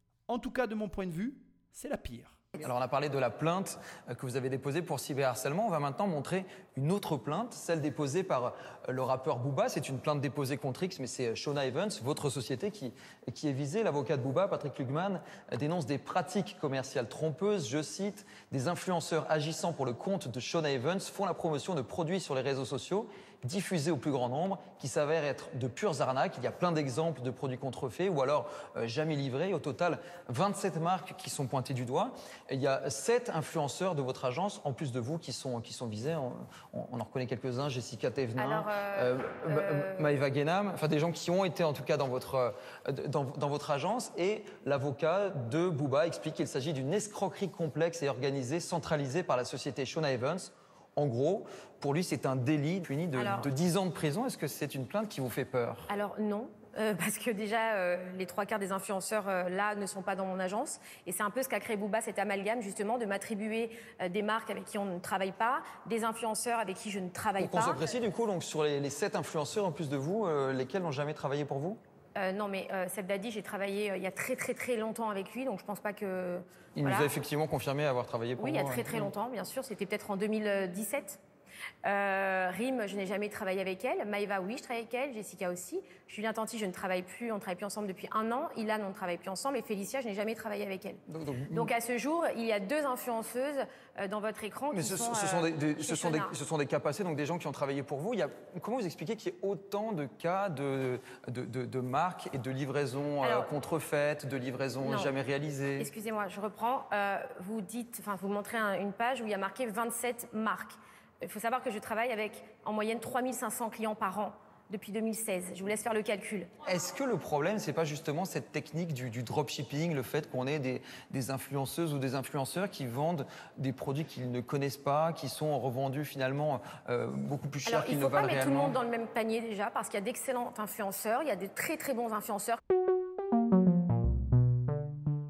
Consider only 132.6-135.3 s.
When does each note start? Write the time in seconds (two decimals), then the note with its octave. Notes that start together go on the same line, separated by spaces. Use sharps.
132.70 F#4
132.88 F#4
133.18 G4
133.32 A#3
133.52 F#3
133.67 F3
133.90 A#2
134.04 C2
134.32 B2
134.68 D3
135.07 D3